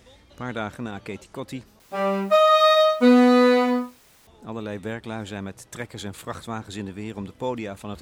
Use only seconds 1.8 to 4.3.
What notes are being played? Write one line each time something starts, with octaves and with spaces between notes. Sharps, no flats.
G3
D#5
B3